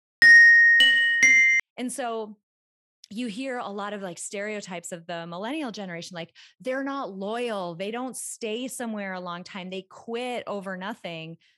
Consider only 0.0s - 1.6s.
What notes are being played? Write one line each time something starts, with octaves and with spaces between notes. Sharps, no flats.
A#6
F#7
C7